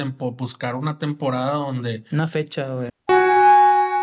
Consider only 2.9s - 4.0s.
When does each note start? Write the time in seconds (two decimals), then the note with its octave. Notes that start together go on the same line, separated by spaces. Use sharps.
3.09 F#4 G#5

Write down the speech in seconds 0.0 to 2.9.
tempo, buscar una temporada donde Una fecha, güey.